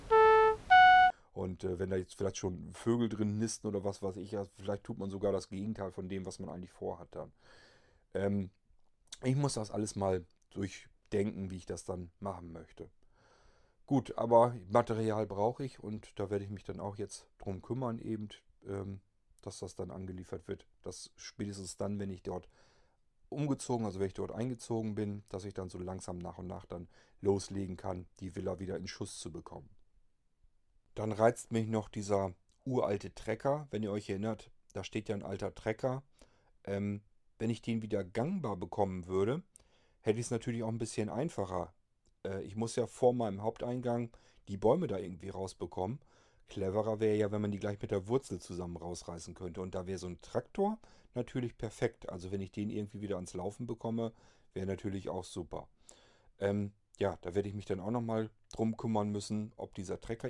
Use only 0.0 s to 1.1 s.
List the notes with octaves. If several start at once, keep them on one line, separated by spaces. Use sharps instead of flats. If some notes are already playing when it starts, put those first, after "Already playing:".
A4
F#5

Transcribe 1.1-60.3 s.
Und äh, wenn da jetzt vielleicht schon Vögel drin nisten oder was weiß ich, vielleicht tut man sogar das Gegenteil von dem, was man eigentlich vorhat dann. Ähm, ich muss das alles mal durchdenken, wie ich das dann machen möchte. Gut, aber Material brauche ich und da werde ich mich dann auch jetzt drum kümmern, eben, dass das dann angeliefert wird. Das spätestens dann, wenn ich dort umgezogen, also wenn ich dort eingezogen bin, dass ich dann so langsam nach und nach dann loslegen kann, die Villa wieder in Schuss zu bekommen. Dann reizt mich noch dieser uralte Trecker. Wenn ihr euch erinnert, da steht ja ein alter Trecker. Ähm, wenn ich den wieder gangbar bekommen würde, hätte ich es natürlich auch ein bisschen einfacher. Äh, ich muss ja vor meinem Haupteingang die Bäume da irgendwie rausbekommen. Cleverer wäre ja, wenn man die gleich mit der Wurzel zusammen rausreißen könnte. Und da wäre so ein Traktor natürlich perfekt. Also wenn ich den irgendwie wieder ans Laufen bekomme, wäre natürlich auch super. Ähm, ja, da werde ich mich dann auch nochmal drum kümmern müssen, ob dieser Trecker